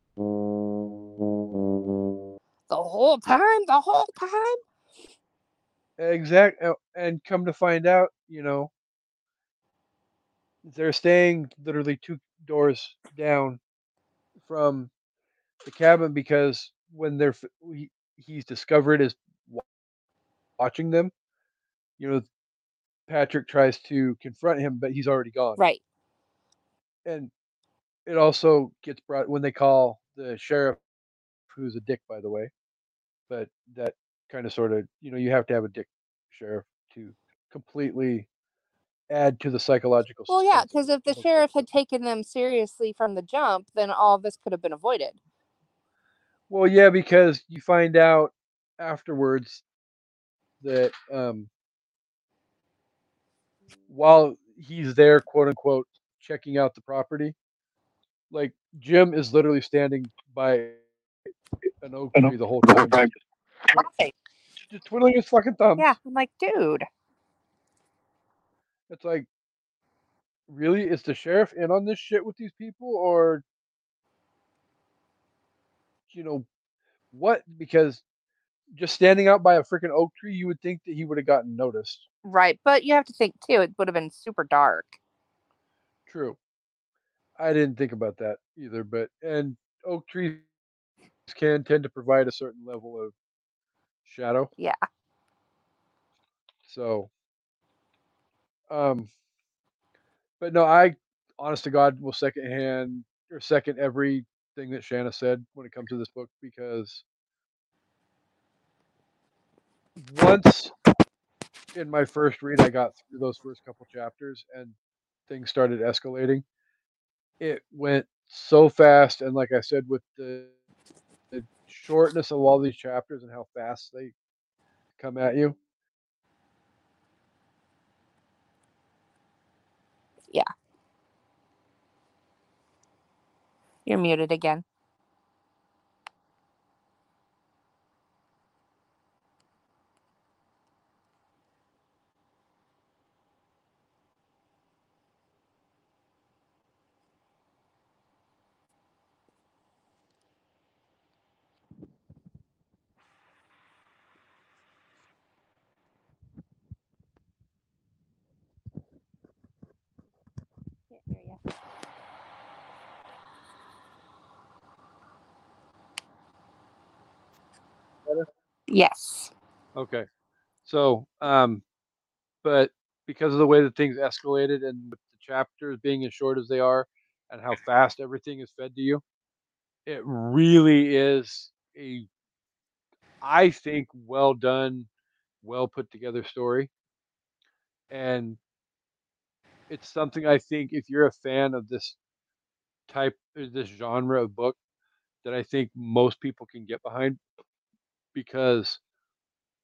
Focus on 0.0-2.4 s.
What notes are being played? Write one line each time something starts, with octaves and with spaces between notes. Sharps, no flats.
G#2
G#2
G2
G2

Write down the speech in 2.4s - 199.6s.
The whole time, the whole time. exact, uh, and come to find out, you know, they're staying literally two doors down from the cabin because when they're he, he's discovered wa- watching them, you know, Patrick tries to confront him, but he's already gone. Right. And it also gets brought when they call the sheriff, who's a dick, by the way. But that kind of sort of, you know, you have to have a dick sheriff to completely add to the psychological. Well, yeah, because if the sheriff had taken them seriously from the jump, then all this could have been avoided. Well, yeah, because you find out afterwards that um, while he's there, quote unquote, checking out the property, like Jim is literally standing by an oak tree the whole time, Right. just twiddling his fucking thumbs. Yeah, I'm like, dude. It's like, really, is the sheriff in on this shit with these people, or you know what? Because just standing out by a freaking oak tree, you would think that he would have gotten noticed. Right. But you have to think too, it would have been super dark. True. I didn't think about that either, but and oak trees can tend to provide a certain level of shadow. Yeah. So um but no, I honest to God will second hand or second everything that Shana said when it comes to this book because once in my first read I got through those first couple chapters and things started escalating. It went so fast and like I said with the the shortness of all these chapters and how fast they come at you. Yeah. You're muted again. Yes. Okay. So, um, but because of the way that things escalated and with the chapters being as short as they are and how fast everything is fed to you, it really is a, I think, well done, well put together story. And it's something I think if you're a fan of this type, this genre of book, that I think most people can get behind because